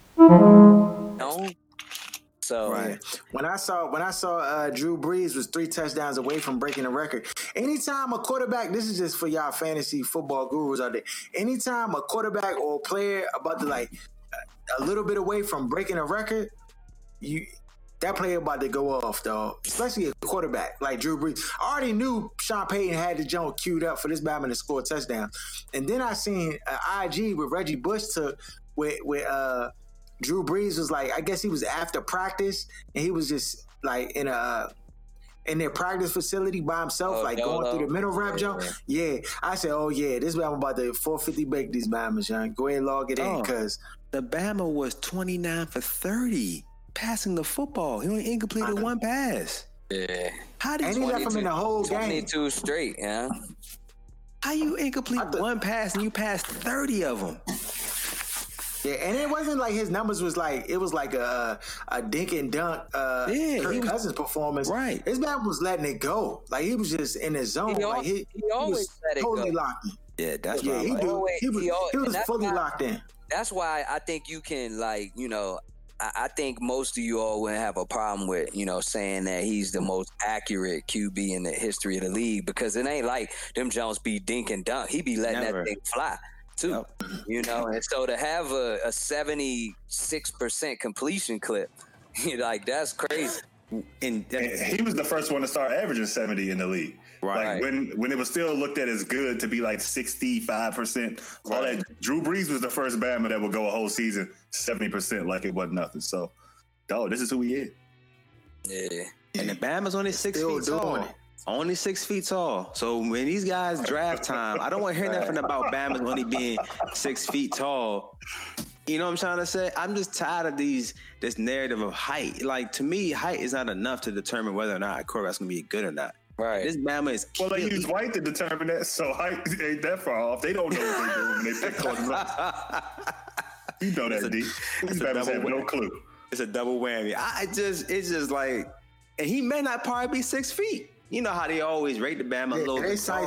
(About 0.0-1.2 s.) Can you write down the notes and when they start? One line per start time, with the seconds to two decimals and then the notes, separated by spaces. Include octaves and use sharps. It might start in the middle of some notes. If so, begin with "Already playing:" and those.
0.19 E4
0.29 F3
0.39 G#3